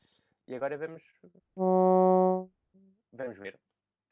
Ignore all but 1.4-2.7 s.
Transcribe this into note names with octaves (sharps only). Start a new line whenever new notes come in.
F#3